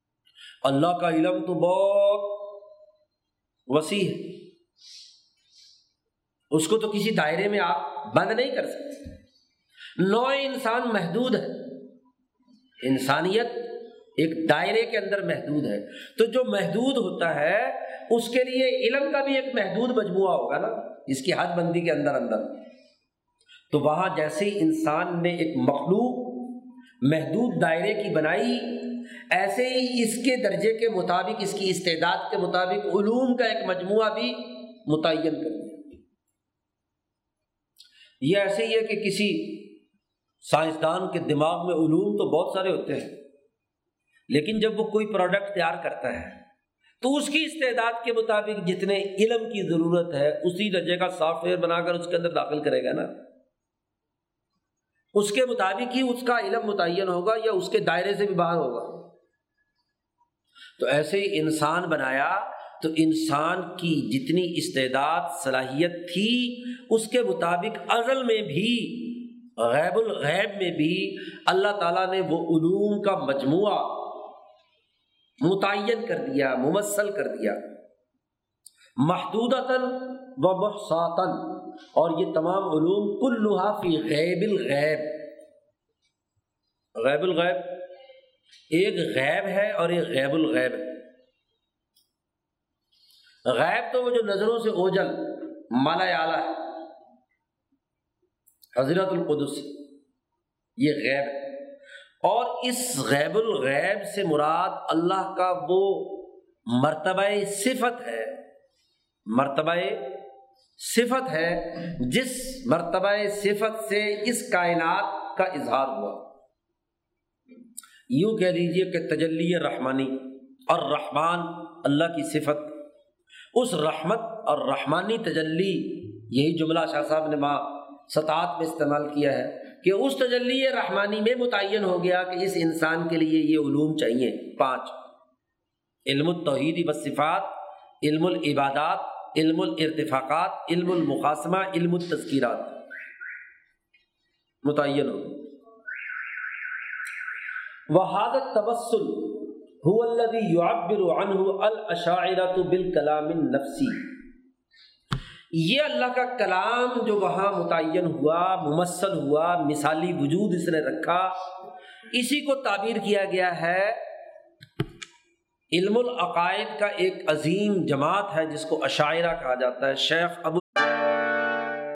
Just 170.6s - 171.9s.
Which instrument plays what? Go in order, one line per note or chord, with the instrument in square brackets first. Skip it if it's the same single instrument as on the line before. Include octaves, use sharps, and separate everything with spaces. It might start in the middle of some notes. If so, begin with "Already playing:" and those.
[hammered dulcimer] D3 A4 G5 [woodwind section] A#3 F#4 [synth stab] D5